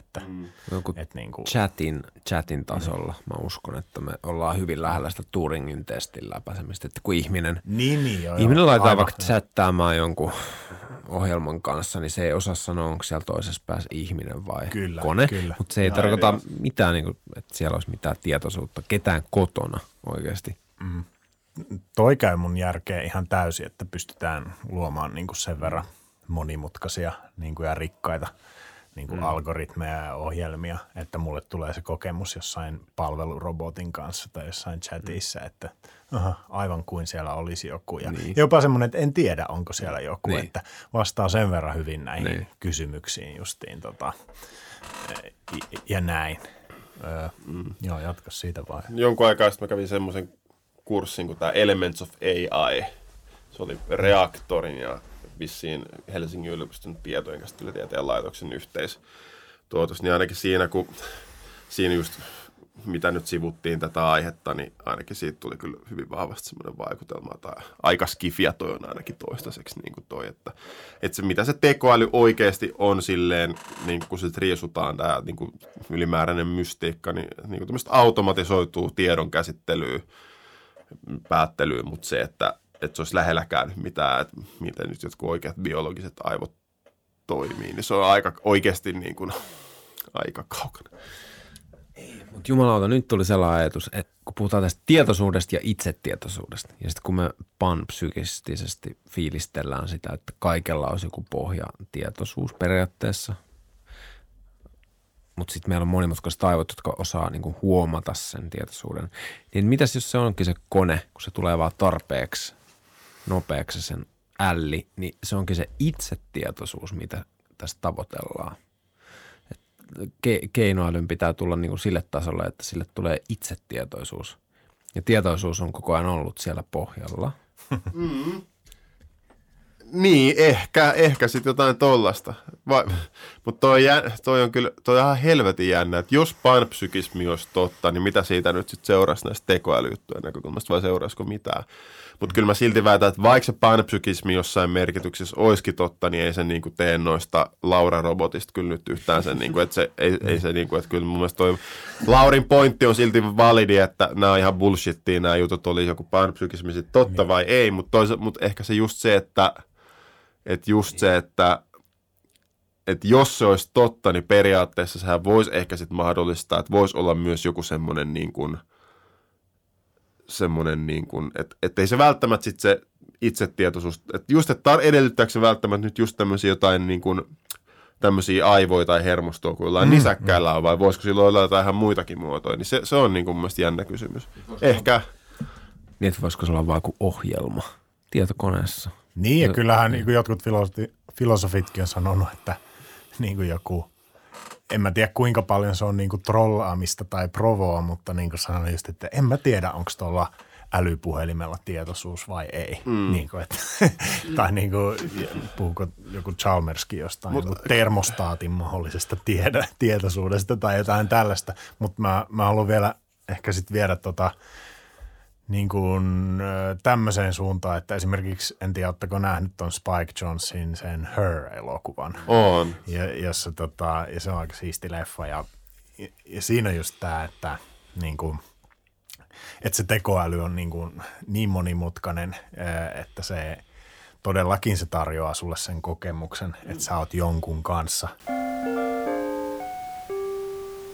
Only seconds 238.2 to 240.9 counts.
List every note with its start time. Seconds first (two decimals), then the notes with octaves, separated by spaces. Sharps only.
238.27 C4 D5 F5
238.63 C4 A#4
238.76 D5 F5 D6
239.06 D4 G#4 C5
239.60 F#5
240.10 G4